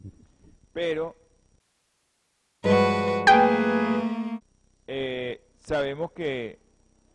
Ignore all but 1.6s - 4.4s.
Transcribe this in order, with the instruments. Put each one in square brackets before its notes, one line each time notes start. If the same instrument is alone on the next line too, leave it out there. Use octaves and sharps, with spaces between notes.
[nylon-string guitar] G2 F3 G#3 [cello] F#4 B4
[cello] A3 A#3 [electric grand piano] G#4 B4 G#5 [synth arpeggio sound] G5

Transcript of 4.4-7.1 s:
eh, sabemos que